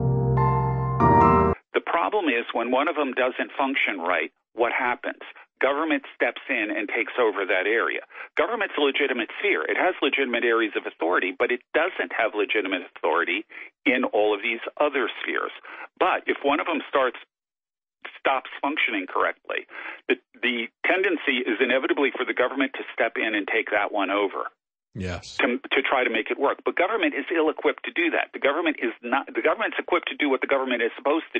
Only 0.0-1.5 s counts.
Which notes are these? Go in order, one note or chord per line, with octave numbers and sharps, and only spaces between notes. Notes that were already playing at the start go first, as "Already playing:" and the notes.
Already playing: C2 C3 F3 A#3
A5 C6
E2 E3 G3 A#3 A#5 D6
C6 E6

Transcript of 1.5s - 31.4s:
The problem is when one of them doesn't function right, what happens? Government steps in and takes over that area. Government's a legitimate sphere. It has legitimate areas of authority, but it doesn't have legitimate authority in all of these other spheres. But if one of them starts stops functioning correctly, the, the tendency is inevitably for the government to step in and take that one over Yes. to, to try to make it work. But government is ill equipped to do that. The government is not, the government's equipped to do what the government is supposed to